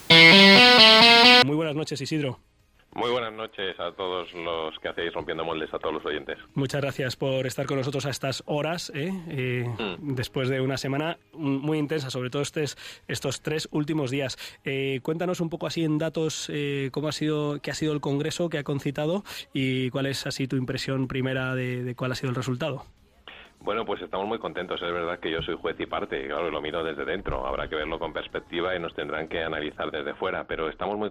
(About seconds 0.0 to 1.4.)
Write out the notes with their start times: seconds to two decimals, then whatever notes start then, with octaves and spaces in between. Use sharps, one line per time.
0.11 E3
0.32 G3
0.56 B3
0.79 A3
1.02 A#3
1.24 B3